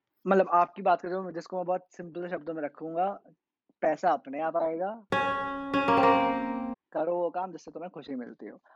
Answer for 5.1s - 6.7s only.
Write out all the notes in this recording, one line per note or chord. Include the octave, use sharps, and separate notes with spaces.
C#4
C#4
A#3
C4
A#3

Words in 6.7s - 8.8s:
करो वो काम जिससे तुम्हें खुशी मिलती हो